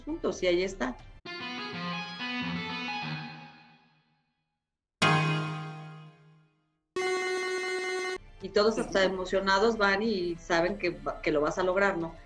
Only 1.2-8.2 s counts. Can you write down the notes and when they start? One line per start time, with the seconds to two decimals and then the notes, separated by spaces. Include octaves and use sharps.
1.26 F4
1.40 B3
1.59 G#4
1.74 F3
1.93 G#5
2.20 B3
2.42 F2
2.56 A4
2.69 B3
2.88 G#5
3.02 D#2
5.02 D#3 F4 G#4
6.96 F#4 C7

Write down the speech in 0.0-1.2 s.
juntos y ahí está.